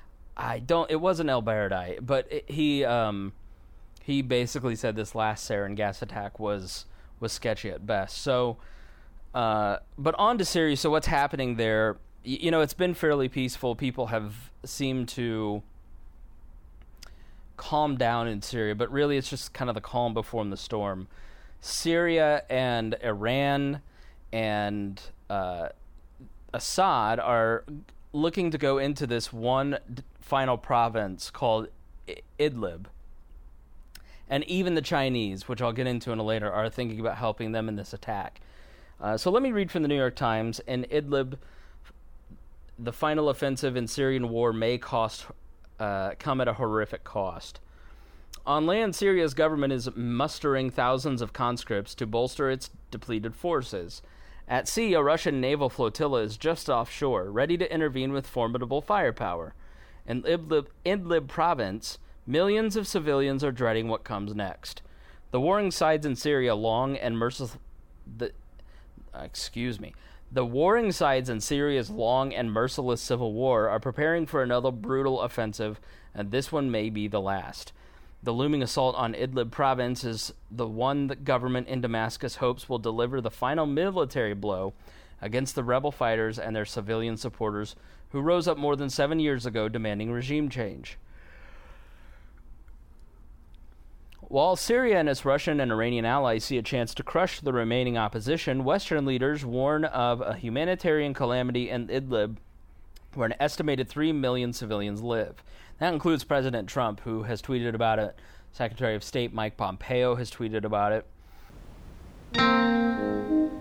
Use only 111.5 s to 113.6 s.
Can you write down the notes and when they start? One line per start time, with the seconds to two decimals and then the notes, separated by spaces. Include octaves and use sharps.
112.34 A#3 C4 A#5
112.97 G#2
113.29 D#4